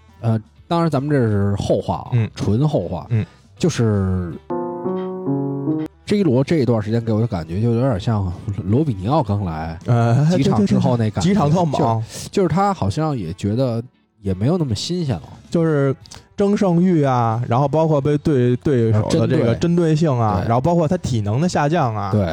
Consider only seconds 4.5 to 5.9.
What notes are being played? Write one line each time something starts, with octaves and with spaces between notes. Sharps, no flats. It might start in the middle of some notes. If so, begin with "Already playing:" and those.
Already playing: F3 B3
F#3
C#3
D#3